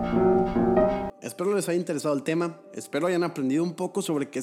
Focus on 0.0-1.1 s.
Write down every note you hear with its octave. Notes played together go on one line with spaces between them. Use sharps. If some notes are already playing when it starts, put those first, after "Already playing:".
Already playing: A#1
A#2 F#3
A#1
A#2 F#3
C2 D#5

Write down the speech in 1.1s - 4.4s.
Espero les haya interesado el tema, espero hayan aprendido un poco sobre qué